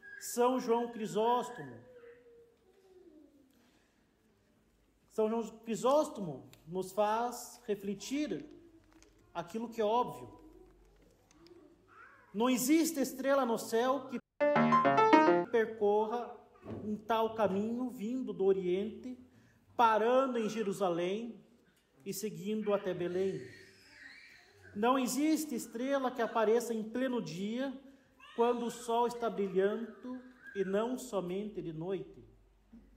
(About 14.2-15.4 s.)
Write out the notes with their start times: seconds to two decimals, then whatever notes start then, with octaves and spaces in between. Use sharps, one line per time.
14.40 D4
14.56 D#2
14.72 C6
14.85 C#3
14.97 A4
15.13 D#4
15.27 F3